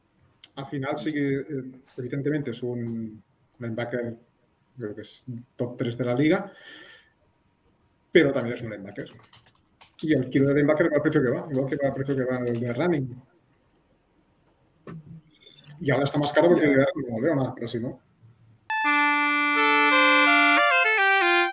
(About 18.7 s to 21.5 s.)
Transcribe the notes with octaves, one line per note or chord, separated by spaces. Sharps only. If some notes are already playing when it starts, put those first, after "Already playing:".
Already playing: A5
D4
A4
C5
F5
D5
C5
A4
G4 G5
F4